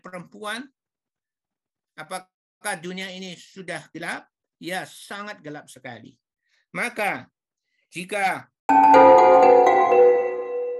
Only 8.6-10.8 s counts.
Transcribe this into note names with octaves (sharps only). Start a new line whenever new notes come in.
C#4 G5 A5
A5
F4 A4 C5 F#5 G#5
F#4 F#5 G#5
G5
B4 F#5 G#5
F#4 F5 G5
B4